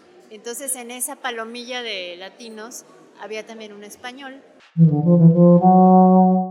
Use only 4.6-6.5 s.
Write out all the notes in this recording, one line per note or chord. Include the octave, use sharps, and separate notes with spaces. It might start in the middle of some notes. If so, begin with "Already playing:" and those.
E3
D#3
D3
F3
E3
F3
F#3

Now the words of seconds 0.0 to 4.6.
Entonces en esa palomilla de latinos había también un español,